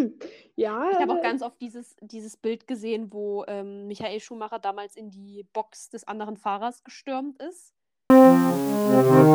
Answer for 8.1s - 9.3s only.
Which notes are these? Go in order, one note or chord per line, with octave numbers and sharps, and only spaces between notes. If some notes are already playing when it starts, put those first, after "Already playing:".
Already playing: C4
F3
C#3
G#3
C3 C4
D#3 C4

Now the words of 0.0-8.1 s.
ja, Ich habe auch aber- ganz oft dieses, dieses Bild gesehen, wo ähm, Michael Schumacher damals in die Box des anderen Fahrers gestürmt ist.